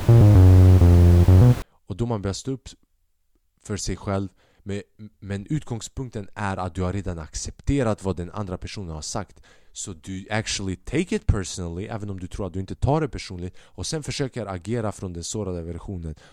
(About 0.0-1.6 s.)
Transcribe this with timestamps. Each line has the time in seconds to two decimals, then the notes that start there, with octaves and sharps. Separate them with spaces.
0.08 A#2
0.21 G#2
0.35 F#2
0.81 F2
1.28 F#2
1.41 B2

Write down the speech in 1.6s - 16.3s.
Och då man börjar stå upp för sig själv men, men utgångspunkten är att du har redan accepterat vad den andra personen har sagt. Så du actually take it personally även om du tror att du inte tar det personligt Och sen försöker agera från den sårade versionen.